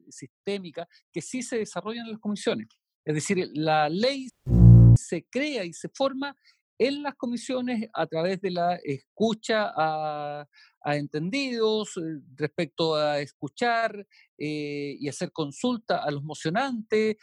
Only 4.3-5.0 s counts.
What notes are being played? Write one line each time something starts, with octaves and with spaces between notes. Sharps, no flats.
A#1